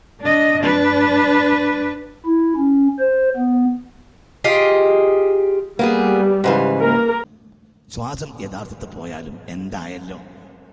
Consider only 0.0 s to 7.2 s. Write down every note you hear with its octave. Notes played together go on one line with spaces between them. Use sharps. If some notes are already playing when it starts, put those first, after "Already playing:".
D4 D#5
D4 B4
E4
C#4
C5
B3
F4 G4 G#4 D#5
G3 A#3 B3 G#4
G#2 C#3 E3
A#3 A#4